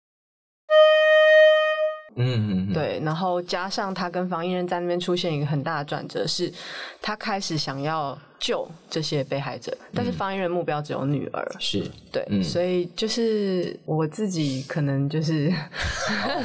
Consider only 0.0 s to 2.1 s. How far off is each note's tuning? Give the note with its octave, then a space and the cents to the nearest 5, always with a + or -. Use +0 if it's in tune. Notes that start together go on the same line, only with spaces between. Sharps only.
D#5 -5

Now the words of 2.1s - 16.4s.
嗯嗯嗯，对，然后加上他跟房一人在那边出现一个很大的转折，是他开始想要救这些被害者，但是方一人目标只有女儿，是对，嗯所以就是我自己可能就是